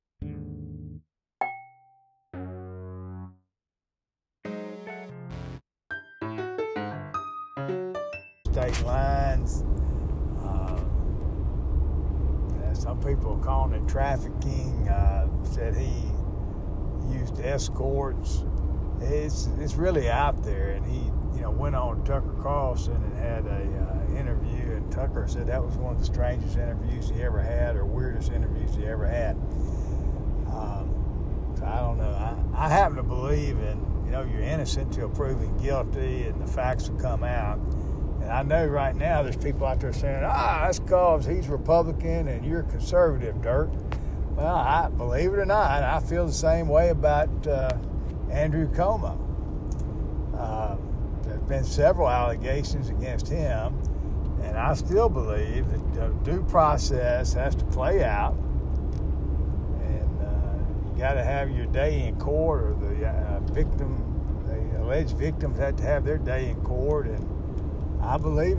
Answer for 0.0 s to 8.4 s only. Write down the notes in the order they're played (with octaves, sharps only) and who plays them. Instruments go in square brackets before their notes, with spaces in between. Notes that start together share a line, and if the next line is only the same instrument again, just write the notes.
[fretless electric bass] D#2 G#2 D3
[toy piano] G5
[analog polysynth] F#2
[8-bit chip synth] F#3 [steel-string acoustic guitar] G#3 [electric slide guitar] D#4 C5 D#5
[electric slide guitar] A4 E5 F#5
C3 F3
[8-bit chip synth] A#1 F2
[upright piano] G6
A2
F#4
A4
G#2
G1
D#6
C#3
F#3
D5
E7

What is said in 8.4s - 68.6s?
state lines. Uh, some people are calling it trafficking. Uh, said he used escorts. It's it's really out there, and he you know went on Tucker Carlson and had a uh, interview, and Tucker said that was one of the strangest interviews he ever had, or weirdest interviews he ever had. Um, so I don't know. I, I happen to believe in know, you're innocent until proven guilty, and the facts will come out. And I know right now there's people out there saying, ah, that's because he's Republican and you're conservative, Dirk. Well, I believe it or not, I feel the same way about uh, Andrew Cuomo. Uh, there have been several allegations against him, and I still believe that the due process has to play out. Got to have your day in court, or the uh, victim, the alleged victims had to have their day in court, and I believe